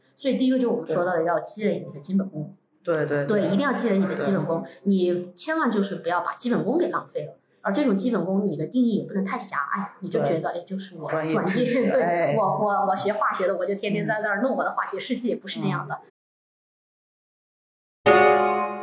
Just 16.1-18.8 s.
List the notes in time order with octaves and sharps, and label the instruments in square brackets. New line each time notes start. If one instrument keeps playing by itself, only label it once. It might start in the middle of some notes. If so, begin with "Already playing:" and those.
[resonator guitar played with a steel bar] G#3 F4 F#4 G#4 C#5 D5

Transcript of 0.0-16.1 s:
所以第一个就是我们说到的，要积累你的基本功。对对对，一定要积累你的基本功，你千万就是不要把基本功给浪费了。而这种基本功，你的定义也不能太狭隘，你就觉得，哎，就是我专专业，对、哎我我我学化学的，我就天天在那儿弄我的化学世界，不是那样的。